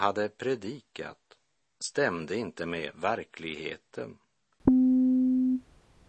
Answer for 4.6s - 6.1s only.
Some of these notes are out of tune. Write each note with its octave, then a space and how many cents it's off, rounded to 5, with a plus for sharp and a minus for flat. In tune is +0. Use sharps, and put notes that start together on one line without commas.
C4 -35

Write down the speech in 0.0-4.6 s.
hade predikat stämde inte med verkligheten.